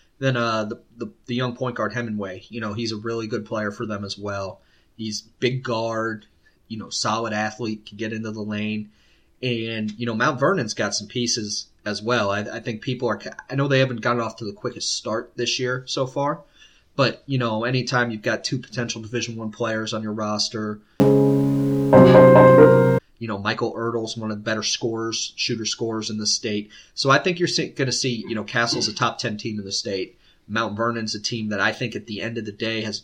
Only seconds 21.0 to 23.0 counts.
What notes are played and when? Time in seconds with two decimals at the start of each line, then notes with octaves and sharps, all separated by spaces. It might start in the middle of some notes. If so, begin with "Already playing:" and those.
Already playing: C#3 G#3 C5
21.93 C3 F#3 C5
22.15 C5
22.36 C5
22.58 A#4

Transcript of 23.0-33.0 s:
you know Michael Erdel's one of the better scorers, shooter scorers in the state. So I think you're going to see, you know, Castle's a top ten team in the state. Mount Vernon's a team that I think at the end of the day has a